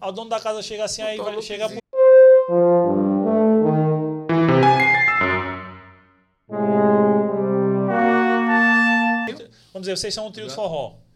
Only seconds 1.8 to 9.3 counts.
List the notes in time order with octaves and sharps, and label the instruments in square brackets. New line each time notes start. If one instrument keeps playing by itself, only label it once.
[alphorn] C5
F3
G2
A3
D#3
[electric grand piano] E3
C3
G#5
C7
A6
E6
F#2
[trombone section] A2 C3 G#3
C3 G3
[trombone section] A#3 [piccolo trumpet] F#4
[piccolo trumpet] A5